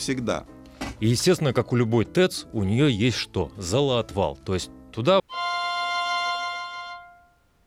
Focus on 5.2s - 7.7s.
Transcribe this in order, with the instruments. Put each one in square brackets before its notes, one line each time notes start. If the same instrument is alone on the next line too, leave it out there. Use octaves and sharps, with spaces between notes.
[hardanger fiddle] F5 C6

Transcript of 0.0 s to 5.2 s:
всегда. И, естественно, как у любой ТЭЦ, у нее есть что? Залоотвал. То есть туда